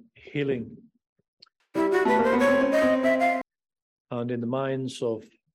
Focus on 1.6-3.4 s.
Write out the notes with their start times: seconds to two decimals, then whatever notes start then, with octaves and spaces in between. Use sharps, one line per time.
1.75 G3 E4
1.92 F#4
2.05 A3 B4
2.19 A#3 C5
2.33 B3
2.39 C#5
2.47 C4
2.61 C#4
2.72 D#5
2.82 C4
3.03 C4 E5
3.20 F5